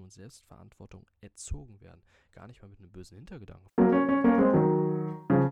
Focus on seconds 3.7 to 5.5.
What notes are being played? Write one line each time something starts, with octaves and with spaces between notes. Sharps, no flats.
F#3 A#3
C#4
C#4
A#3 C#4
G#3 C4
D#3 F#3
C#3 F3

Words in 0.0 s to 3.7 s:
und Selbstverantwortung erzogen werden. Gar nicht mal mit einem bösen Hintergedanken